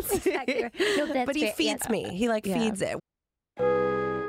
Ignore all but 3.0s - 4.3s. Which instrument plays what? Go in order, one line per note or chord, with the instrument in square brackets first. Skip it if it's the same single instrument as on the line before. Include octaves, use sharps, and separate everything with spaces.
[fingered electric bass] C2 [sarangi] G#4 [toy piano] B4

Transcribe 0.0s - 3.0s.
Exactly. No, but he fair. feeds Yeah. me. He like Yeah. feeds it.